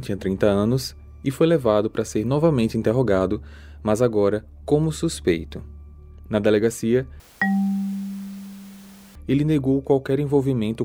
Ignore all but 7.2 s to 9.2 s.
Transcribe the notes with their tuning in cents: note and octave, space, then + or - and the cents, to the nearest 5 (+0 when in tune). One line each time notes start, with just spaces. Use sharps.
G3 +5